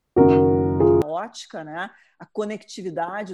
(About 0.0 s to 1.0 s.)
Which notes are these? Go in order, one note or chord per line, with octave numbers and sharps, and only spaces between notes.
F#1 F#2 D#3 F#4 A#4
F4 G#4